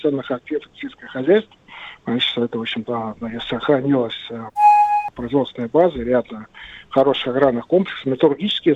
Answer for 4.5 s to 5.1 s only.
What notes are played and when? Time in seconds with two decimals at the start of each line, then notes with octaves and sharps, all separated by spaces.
4.57 G#5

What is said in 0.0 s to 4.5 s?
ценных активов сельское хозяйство. Конечно, это, в общем-то, сохранилась э,